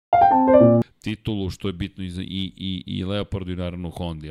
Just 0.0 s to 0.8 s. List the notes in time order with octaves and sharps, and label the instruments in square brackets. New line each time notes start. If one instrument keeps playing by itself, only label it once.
[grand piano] F5
G5
C4 A5
C5
D5
A#2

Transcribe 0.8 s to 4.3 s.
titulu, što je bitno i, za, i, i, i Leopardu i naravno Hondi.